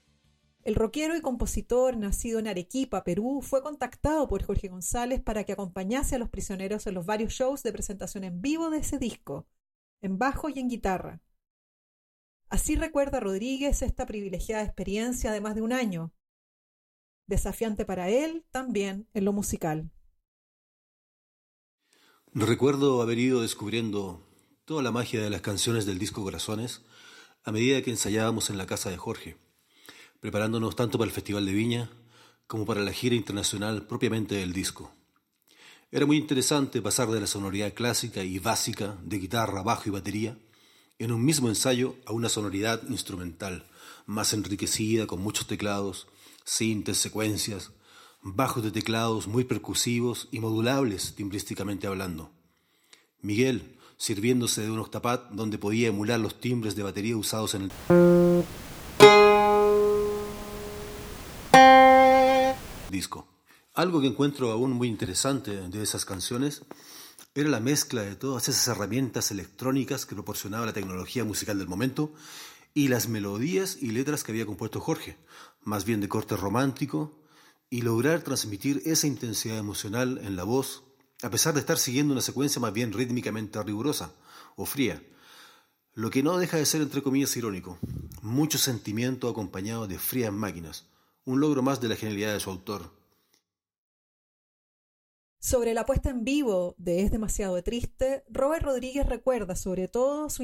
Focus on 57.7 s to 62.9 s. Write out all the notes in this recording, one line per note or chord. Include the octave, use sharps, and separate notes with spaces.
F3
G#3 G#4
C4